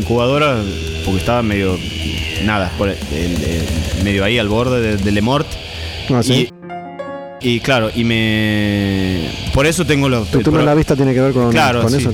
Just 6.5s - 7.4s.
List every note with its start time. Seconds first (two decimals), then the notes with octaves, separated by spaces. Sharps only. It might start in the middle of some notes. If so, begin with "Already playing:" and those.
Already playing: F3
6.62 F3
6.70 F5
6.85 C#4
6.99 C#5
7.07 C#4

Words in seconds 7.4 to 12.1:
y, y claro, y me, por eso tengo los... ¿Tu turno la vista tiene que ver con, Claro, con sí, eso?